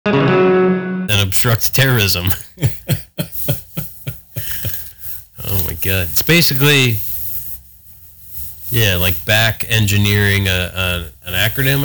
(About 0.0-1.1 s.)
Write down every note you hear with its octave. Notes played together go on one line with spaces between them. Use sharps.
G#3
C#3
E3
F#3